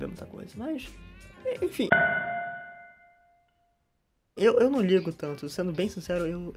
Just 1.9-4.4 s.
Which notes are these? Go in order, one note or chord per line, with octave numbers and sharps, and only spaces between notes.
F5 F#6